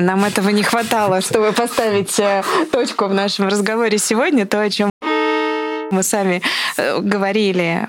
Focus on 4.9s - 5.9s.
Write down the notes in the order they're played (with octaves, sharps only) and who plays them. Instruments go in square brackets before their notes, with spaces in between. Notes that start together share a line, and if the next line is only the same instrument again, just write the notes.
[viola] D#4 A4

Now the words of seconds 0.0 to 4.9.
Нам этого не хватало, чтобы поставить э, точку в нашем разговоре сегодня, то, о чем